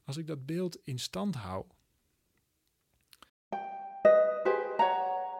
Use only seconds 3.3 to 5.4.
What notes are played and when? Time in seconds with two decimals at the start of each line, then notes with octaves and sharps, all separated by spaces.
3.52 G5
4.05 B4 D#5
4.45 G4 G#4 B4 C5
4.79 C#5 F#5 A#5